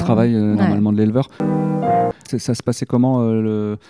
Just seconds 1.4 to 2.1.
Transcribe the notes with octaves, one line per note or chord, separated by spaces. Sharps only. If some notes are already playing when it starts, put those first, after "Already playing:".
Already playing: D#3 G3 B3
A#2 F3 A#3 F5